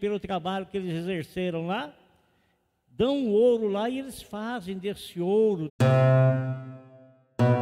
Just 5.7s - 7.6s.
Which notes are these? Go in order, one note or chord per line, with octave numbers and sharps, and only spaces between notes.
C3
B2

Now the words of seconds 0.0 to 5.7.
pelo trabalho que eles exerceram lá, dão o ouro lá e eles fazem desse ouro,